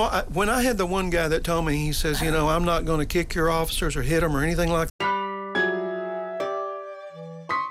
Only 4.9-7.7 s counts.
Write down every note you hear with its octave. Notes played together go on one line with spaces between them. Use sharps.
G3 F#6 B6 F7
F3 F#3 G#4 E5 G#6
G4 D5
E3
C6 C#6 D#6 B6